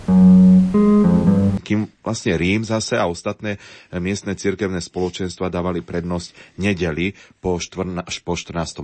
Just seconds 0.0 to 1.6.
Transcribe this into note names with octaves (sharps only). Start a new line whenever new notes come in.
F#2
G#3
F2
G2